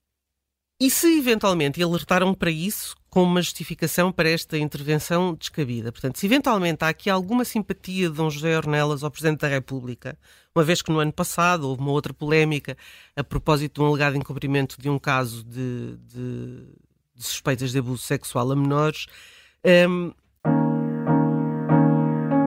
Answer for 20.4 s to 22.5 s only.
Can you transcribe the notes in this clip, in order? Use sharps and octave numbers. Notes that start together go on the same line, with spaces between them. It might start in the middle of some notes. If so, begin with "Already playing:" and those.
D#3 A#3 C#4
D#3 A#3 C#4
D#3 A#3 C#4
C#4